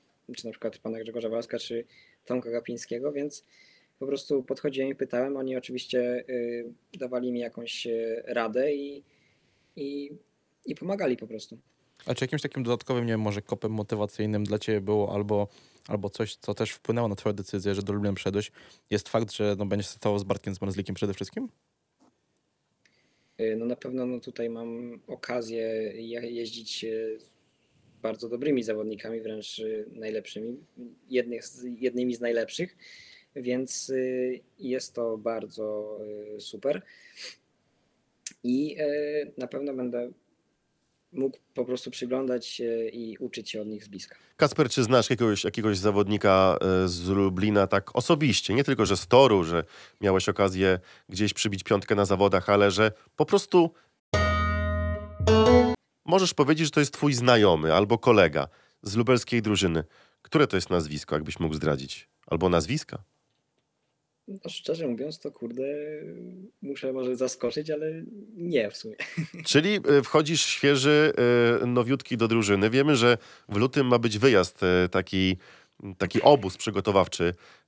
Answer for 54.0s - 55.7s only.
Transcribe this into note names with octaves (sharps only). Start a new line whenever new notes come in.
E2 G#3
E2
F#2 A3
E2 B3